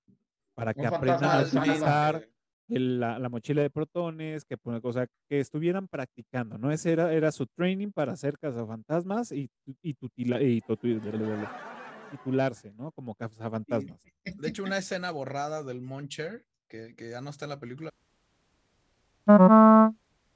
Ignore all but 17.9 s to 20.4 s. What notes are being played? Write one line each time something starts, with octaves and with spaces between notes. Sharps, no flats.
G#3
F#3
A3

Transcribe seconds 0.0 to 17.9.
Para que aprendan a utilizar la, mochila de protones, que, estuvieran practicando, ¿no? Ese era, era su training para hacer cazafantasmas y, y, y titularse, ¿no? Como cazafantasmas. De hecho, una escena borrada del Moncher, que, que ya no está en la película,